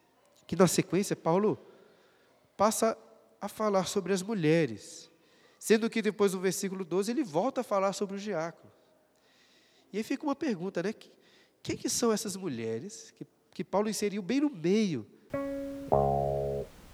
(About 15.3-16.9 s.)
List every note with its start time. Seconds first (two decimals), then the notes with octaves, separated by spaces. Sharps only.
15.34 C#4
15.92 C#2